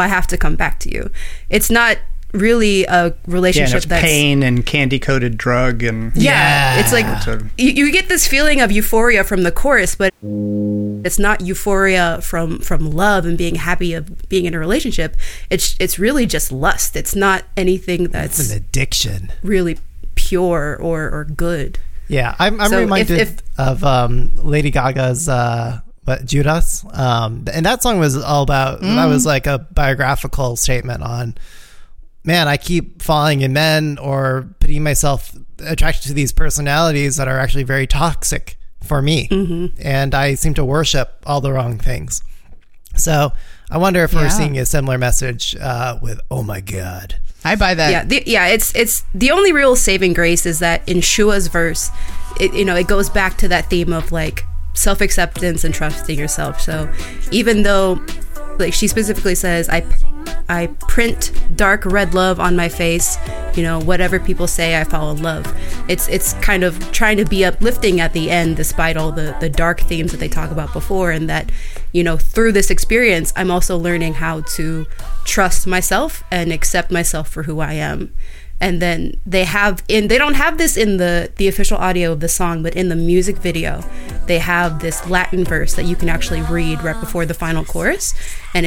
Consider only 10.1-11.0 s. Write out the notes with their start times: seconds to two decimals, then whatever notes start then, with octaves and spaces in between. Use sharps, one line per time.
10.23 G#2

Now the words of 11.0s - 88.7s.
it's not euphoria from from love and being happy of being in a relationship it's it's really just lust it's not anything It's that's an addiction. really pure or or good Yeah, I'm, I'm So reminded if- of um, Lady Gaga's uh, what Judas, um, and that song was all about. That was like a biographical statement on. Man, I keep falling in men or putting myself attracted to these personalities that are actually very toxic for me, and I seem to worship all the wrong things. So I wonder if we're seeing a similar message uh, with "Oh my God." I buy that. yeah the, yeah it's it's the only real saving grace is that in shuhua's verse it you know it goes back to that theme of like self-acceptance and trusting yourself so even though like she specifically says i i print dark red love on my face. You know whatever people say i fall in love. It's it's kind of trying to be uplifting at the end despite all the the dark themes that they talk about before and that you know through this experience i'm also learning how to trust myself and accept myself for who i am and then they have in they don't have this in the the official audio of the song but in the music video they have this latin verse that you can actually read right before the final chorus and